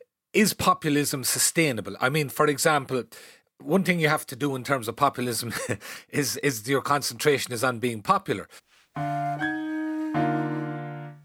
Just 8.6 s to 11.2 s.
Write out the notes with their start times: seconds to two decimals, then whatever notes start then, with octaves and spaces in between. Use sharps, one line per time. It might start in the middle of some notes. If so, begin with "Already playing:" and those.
8.96 D3 F5
9.39 D#4 F#5 G6 G#6
10.14 D3 A#3 F4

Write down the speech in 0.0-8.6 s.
is populism sustainable? I mean, for example, one thing you have to do in terms of populism is is your concentration is on being popular.